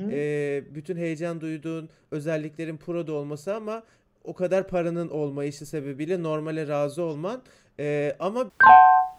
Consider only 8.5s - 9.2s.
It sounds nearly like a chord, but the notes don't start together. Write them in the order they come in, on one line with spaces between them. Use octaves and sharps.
G6 C6 A5 F#5